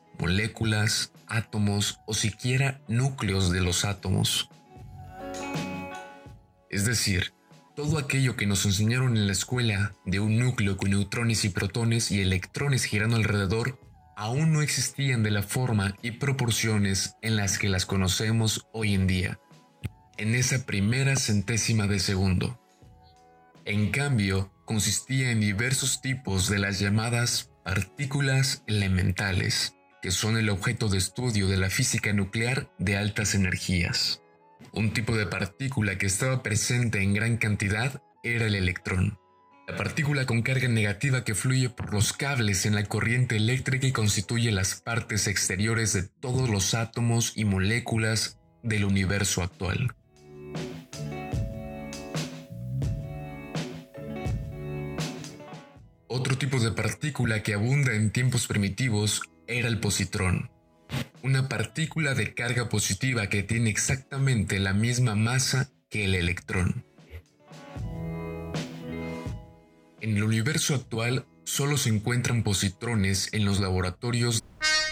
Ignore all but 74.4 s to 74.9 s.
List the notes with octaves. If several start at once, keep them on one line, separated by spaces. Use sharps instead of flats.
D#4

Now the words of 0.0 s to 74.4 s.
moléculas, átomos o siquiera núcleos de los átomos. Es decir, todo aquello que nos enseñaron en la escuela de un núcleo con neutrones y protones y electrones girando alrededor aún no existían de la forma y proporciones en las que las conocemos hoy en día, en esa primera centésima de segundo. En cambio, consistía en diversos tipos de las llamadas partículas elementales, que son el objeto de estudio de la física nuclear de altas energías. Un tipo de partícula que estaba presente en gran cantidad era el electrón. La partícula con carga negativa que fluye por los cables en la corriente eléctrica y constituye las partes exteriores de todos los átomos y moléculas del universo actual. Otro tipo de partícula que abunda en tiempos primitivos era el positrón una partícula de carga positiva que tiene exactamente la misma masa que el electrón. En el universo actual solo se encuentran positrones en los laboratorios